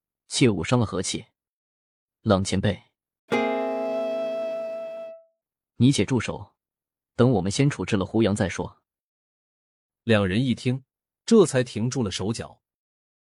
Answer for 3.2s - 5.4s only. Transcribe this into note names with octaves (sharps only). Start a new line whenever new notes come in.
A#3 C4 G#4 E5